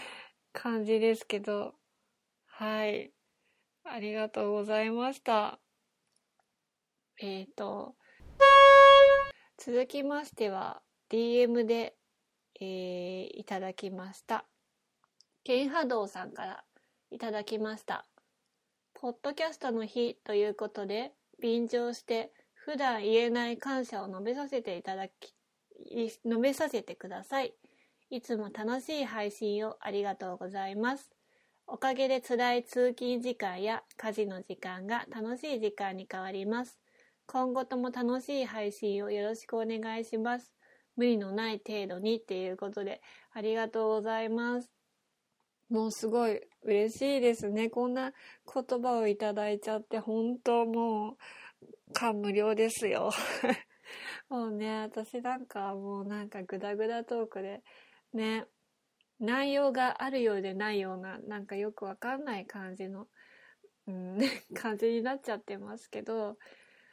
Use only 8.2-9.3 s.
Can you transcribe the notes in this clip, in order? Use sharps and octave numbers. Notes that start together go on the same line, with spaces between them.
C#5